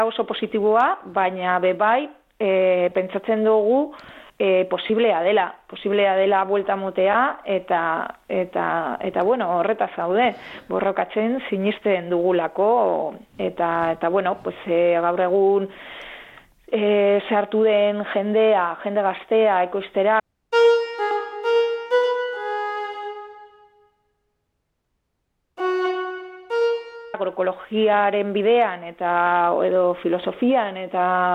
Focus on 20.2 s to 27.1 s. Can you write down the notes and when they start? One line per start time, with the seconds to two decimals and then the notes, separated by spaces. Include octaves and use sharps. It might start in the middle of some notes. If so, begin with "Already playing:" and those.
20.53 A#4
20.99 G#4
21.44 A#4
21.91 B4
22.37 G#4
25.59 F#4
26.51 A#4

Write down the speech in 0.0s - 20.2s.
oso positiboa, baina be bai e, pentsatzen dugu e, posiblea dela, posiblea dela buelta motea eta, eta, eta bueno, horreta zaude, borrokatzen sinisten dugulako eta, eta bueno, pues, e, gaur egun e, zehartu den jendea, jende gaztea, ekoiztera,